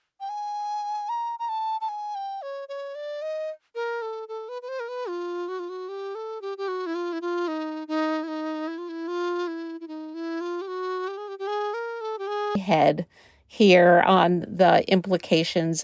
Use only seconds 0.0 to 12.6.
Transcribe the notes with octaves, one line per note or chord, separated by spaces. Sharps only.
G5
G#5
A#5
A#5
A5
A5
G#5
G5
C#5
C#5
D5
D#5
A#4
A4
A4
B4
B4
C5
A#4
B4
F4
F#4
F4
F#4
G4
A4
G4
G4
F#4
E4
F4
E4
F4
D#4
D#4
E4
D#4
E4
F4
E4
F4
E4
E4
D#4
E4
F4
G4
F#4
G4
G#4
G4
G4
G#4
A#4
A4
G4
G#4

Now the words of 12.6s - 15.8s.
head here on the implications